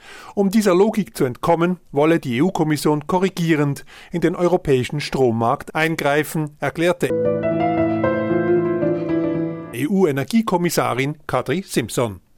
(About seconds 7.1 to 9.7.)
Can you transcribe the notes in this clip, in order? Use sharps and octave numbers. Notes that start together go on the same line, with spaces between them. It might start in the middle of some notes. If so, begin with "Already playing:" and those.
Already playing: A2 E3 B4
E3 D5
E5
E3
F5
A2 E5
A2 C5
E3 F4
F4
E3
E4
E3 D4
E3 E4
D4
E3 E4